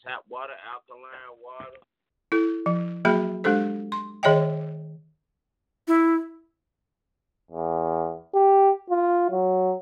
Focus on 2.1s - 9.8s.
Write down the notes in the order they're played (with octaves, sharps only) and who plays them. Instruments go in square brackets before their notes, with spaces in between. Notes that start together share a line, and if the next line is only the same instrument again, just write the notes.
[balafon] E4 A4
F3
F#3 A#3 F#4 G#4 E5 B5
G#3 D4 G4 A4 C5
C6
D#3 G#4 C#5 D#5 E5 G5
[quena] E4
[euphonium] E2
G4
F4
F#3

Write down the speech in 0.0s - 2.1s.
Tap water, alkaline water,